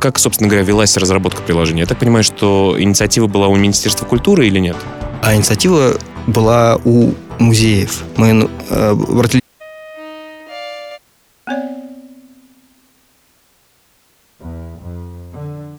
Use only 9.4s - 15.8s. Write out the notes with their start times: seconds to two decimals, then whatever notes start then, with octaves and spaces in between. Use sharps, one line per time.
9.61 D#5
9.96 D#4
10.48 D5 F5
11.47 B3 C4 C#5 D5
14.38 E2
14.80 F2
15.34 D3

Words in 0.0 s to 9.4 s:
как, собственно говоря, велась разработка приложения. Я так понимаю, что инициатива была у Министерства культуры или нет? А инициатива была у музеев. Мы э, обратили